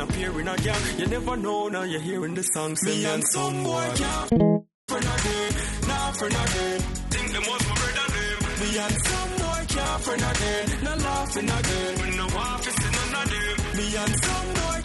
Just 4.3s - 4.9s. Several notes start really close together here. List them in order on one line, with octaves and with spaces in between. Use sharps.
A#3 E3 G#3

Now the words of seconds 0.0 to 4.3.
a pair in a gang. You never know now you're hearing the song. Me and some boy can't